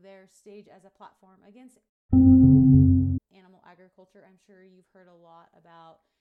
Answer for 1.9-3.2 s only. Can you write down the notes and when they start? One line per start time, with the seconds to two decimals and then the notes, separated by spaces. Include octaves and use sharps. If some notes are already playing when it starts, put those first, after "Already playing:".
2.12 F#2 C4
2.43 C#3
2.74 F#2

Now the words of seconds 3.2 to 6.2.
animal agriculture. I'm sure you've heard a lot about,